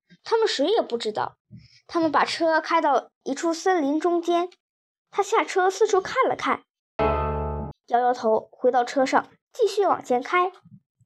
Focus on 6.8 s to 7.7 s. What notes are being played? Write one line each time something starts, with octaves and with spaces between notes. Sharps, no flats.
D2 A3 G#4 A4 D#5 E5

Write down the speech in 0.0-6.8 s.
他们谁也不知道。他们把车开到一处森林中间，他下车四处看了看，